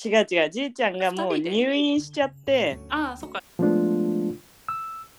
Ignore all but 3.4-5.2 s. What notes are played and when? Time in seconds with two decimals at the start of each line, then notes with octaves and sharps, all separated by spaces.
3.59 F3 G#3 A3 B3 D4 F4
4.69 E6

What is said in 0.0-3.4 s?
違う違う。じいちゃんがもう入院しちゃって。あそっか。